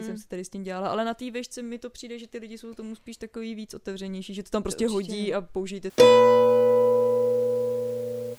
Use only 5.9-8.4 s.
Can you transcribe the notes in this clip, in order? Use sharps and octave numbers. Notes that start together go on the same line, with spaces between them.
A#2 B4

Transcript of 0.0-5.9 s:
jsem se tady s tím dělala, ale na té vešce mi to přijde, že ty lidi jsou tomu spíš takový víc otevřenější, že to tam prostě to hodí a použijte